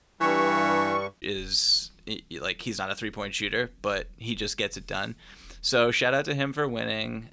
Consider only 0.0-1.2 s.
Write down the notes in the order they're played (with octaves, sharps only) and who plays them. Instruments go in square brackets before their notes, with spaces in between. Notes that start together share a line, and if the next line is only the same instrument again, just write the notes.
[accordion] G2 G3 C#6 [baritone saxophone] E3